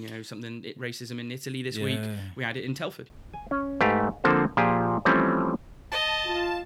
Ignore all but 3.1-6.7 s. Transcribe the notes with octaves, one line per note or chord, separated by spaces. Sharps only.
G#5
C#4
G#2 A3 G4 B4 F5
D3 F3 A#3 C4 A4 C5
A#2 F3 G4 G#4
E3 F3 G3 A3 C4 C#4
D#5 A5
F4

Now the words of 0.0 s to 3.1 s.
You know, something it, racism in Italy this week. We had it in Telford.